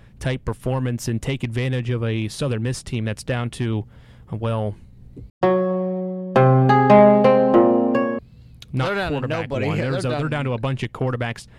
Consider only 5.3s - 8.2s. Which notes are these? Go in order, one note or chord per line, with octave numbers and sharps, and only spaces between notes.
F#3
C3
G#4
G#3
C4
A#2
C#5